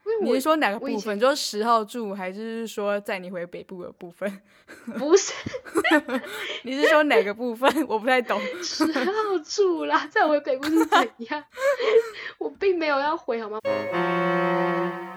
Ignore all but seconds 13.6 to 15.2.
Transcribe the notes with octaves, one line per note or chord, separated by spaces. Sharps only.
G#2 C3 C#5
F3 F#3 F#4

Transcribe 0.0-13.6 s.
你是说哪个部分？就是十号住，还是说载你回北部的部分？不是，你是说哪个部分？我不太懂。十号住啦，载回北部是怎样？我并没有要回，好吗？